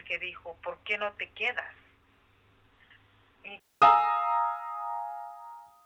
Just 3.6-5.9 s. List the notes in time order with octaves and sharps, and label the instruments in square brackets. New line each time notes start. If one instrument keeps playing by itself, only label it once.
[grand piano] F5 G#5 A#5 D#6 E6